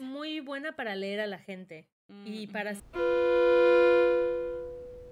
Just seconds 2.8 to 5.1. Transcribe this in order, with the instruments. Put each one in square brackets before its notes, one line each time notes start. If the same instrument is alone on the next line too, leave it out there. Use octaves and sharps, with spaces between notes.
[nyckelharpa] F4 B4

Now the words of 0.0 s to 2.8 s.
soy muy buena para leer a la gente y Mm, para ujú.